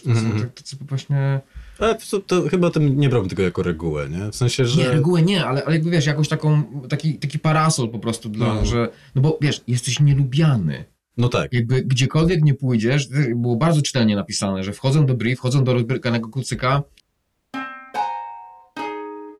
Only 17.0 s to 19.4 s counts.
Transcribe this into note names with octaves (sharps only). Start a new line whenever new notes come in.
C4
C5 F#5 G#5 A#5
D#4 G#4